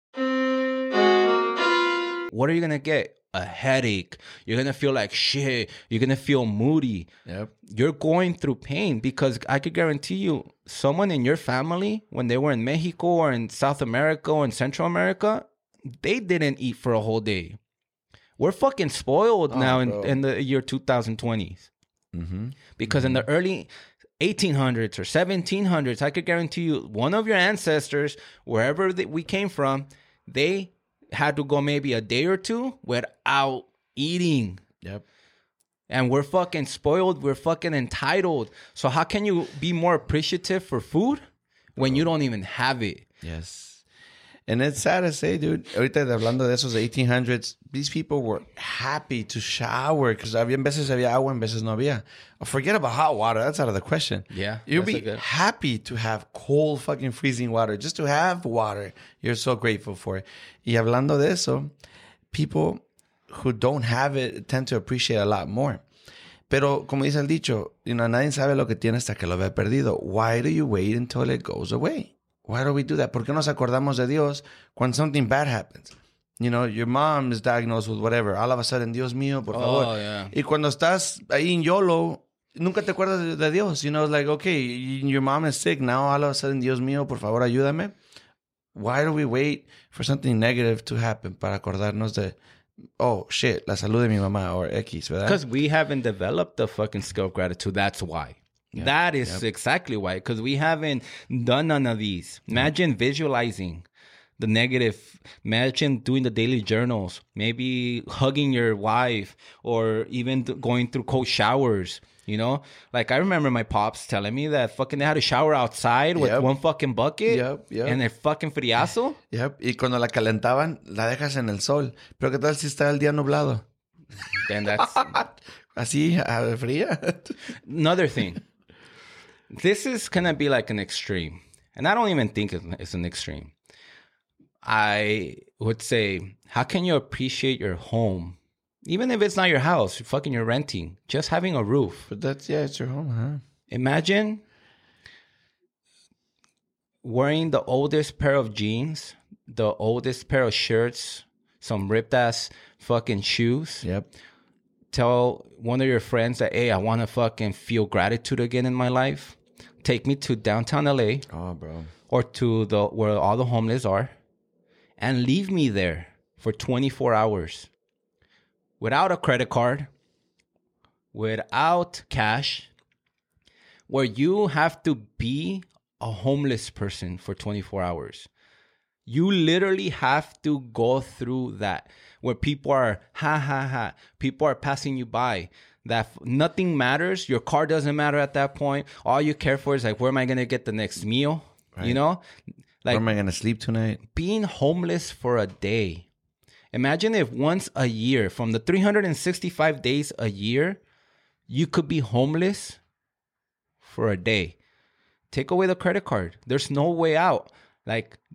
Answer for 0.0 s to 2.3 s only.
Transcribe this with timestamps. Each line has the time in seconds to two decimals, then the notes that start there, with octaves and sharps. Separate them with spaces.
0.15 C4
0.91 G#3 F#4
1.25 A#3
1.56 F4 B4